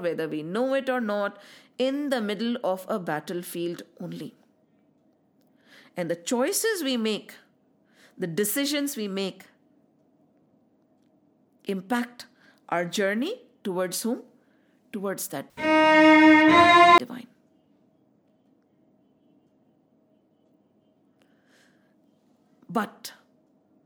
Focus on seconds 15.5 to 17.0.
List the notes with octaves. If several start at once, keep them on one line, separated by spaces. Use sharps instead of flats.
D#4
F4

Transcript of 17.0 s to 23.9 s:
divine. But